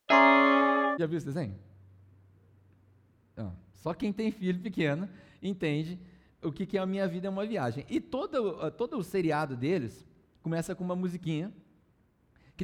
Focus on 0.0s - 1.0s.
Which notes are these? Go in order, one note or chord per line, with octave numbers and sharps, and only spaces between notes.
C#4 G#4 D5 E5 A#5 C6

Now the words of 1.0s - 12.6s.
já viu esse desenho? Só quem tem filho pequeno entende o que, é a Minha Vida é uma Viagem. E todo, todo o seriado deles começa com uma musiquinha que